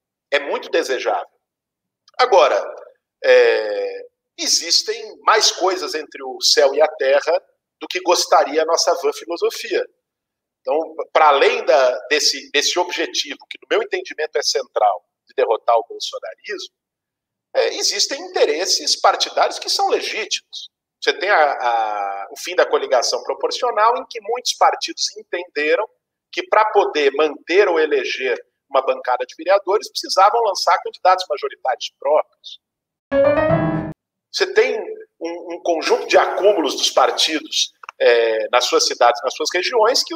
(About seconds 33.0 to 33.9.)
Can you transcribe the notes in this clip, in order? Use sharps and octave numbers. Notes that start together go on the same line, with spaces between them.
C#4 C#5
D4 D5
D#4 D#5
E1 D#2 D#3 E4 E5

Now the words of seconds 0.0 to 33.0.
é muito desejável. Agora, é, existem mais coisas entre o céu e a terra do que gostaria a nossa van filosofia. Então, para além da, desse, desse objetivo, que no meu entendimento é central, de derrotar o bolsonarismo, é, existem interesses partidários que são legítimos. Você tem a, a, o fim da coligação proporcional, em que muitos partidos entenderam que para poder manter ou eleger uma bancada de vereadores precisavam lançar candidatos majoritários próprios.